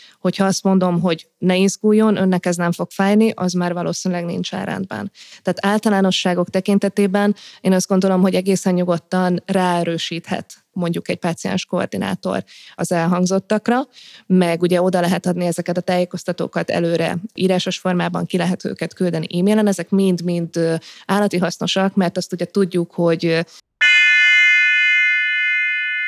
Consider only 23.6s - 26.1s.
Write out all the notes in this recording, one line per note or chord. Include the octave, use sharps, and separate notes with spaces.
F#6 A6 C7 D#7 F#7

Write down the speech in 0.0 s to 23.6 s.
Hogyha azt mondom, hogy ne izguljon, önnek ez nem fog fájni, az már valószínűleg nincs rendben. Tehát általánosságok tekintetében én azt gondolom, hogy egészen nyugodtan ráerősíthet mondjuk egy páciens koordinátor az elhangzottakra, meg ugye oda lehet adni ezeket a tájékoztatókat előre írásos formában, ki lehet őket küldeni e-mailen, ezek mind-mind állati hasznosak, mert azt ugye tudjuk, hogy